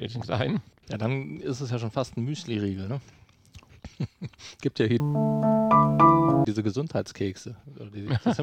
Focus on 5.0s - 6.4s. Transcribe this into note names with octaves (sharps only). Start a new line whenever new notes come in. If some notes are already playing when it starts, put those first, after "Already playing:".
Already playing: D3
A3
A3
D2 B5 D6
E3 B5 D6
C#3